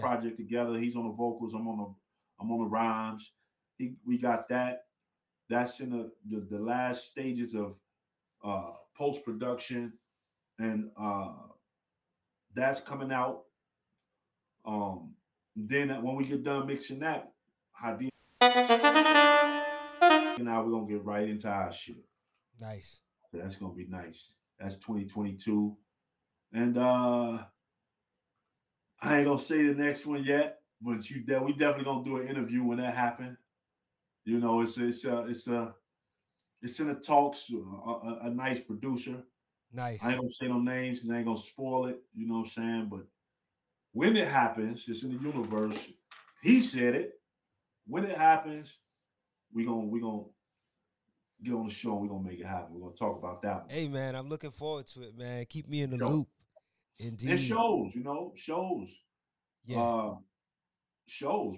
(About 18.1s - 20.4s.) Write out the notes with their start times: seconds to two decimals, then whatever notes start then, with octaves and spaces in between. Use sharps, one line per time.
18.41 B3
18.56 B3
18.69 A#3
18.83 D4
18.95 D#4
19.05 D#4
19.14 D4
20.02 F4
20.10 D#4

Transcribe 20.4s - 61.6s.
and I we're gonna get right into our shit. Nice. So that's gonna be nice. That's 2022. And uh I ain't gonna say the next one yet, but you de- we definitely gonna do an interview when that happens. You know, it's it's a it's a it's in the talks. A, a, a nice producer. Nice. I ain't gonna say no names because I ain't gonna spoil it. You know what I'm saying? But when it happens, it's in the universe. He said it. When it happens, we're gonna we gonna get on the show and we're gonna make it happen. We're gonna talk about that. One. Hey man, I'm looking forward to it, man. Keep me in the show. loop. Indeed. It shows, you know, shows. Yeah. Uh, shows,